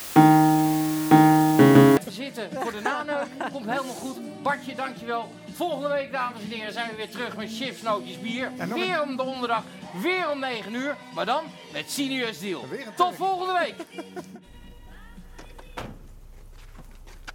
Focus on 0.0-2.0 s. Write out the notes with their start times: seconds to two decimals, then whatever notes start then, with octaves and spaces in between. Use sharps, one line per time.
0.16 D#3
1.11 D#3
1.59 C#3
1.75 C#3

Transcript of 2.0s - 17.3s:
even zitten voor de naneuk. Komt helemaal goed. Bartje, dankjewel. Volgende week, dames en heren, zijn we weer terug met chips, nootjes, bier. En Weer om de onderdag, weer om 9 uur. Maar dan met Seniors Deal. Weer een Tot volgende week.